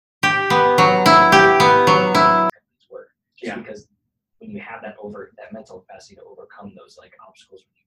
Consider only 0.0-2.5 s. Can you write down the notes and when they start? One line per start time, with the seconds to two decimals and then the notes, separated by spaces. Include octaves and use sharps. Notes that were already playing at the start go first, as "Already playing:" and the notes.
0.23 G4
0.50 B3
0.78 F#3
1.06 E4
1.32 G4
1.60 B3
1.87 F#3
2.14 E4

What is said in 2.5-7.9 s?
companies work. Just Yeah. because when you have that over that mental capacity to overcome those like obstacles when you're